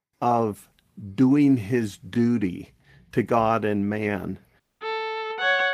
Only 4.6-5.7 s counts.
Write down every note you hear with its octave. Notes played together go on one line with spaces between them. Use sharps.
A4
C#5 F#5